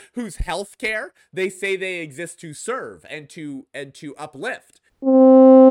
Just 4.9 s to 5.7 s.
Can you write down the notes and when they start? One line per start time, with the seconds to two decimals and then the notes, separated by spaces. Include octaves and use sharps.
5.05 C4